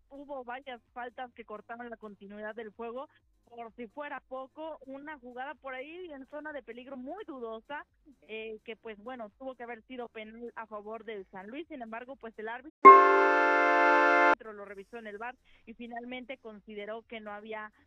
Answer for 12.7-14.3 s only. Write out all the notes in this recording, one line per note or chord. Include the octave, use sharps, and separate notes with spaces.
D4 F4 G4 A4 C5 F5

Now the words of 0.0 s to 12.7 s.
hubo varias faltas que cortaron la continuidad del juego, por si fuera poco, una jugada por ahí en zona de peligro muy dudosa, eh, que pues bueno, tuvo que haber sido penal a favor del San Luis, sin embargo, pues el árbitro